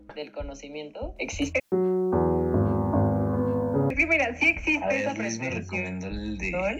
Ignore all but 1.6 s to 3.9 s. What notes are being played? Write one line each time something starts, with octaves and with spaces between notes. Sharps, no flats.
F#3
E2
G#1
G#1
B3
C#3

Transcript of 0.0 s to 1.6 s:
Del conocimiento existe.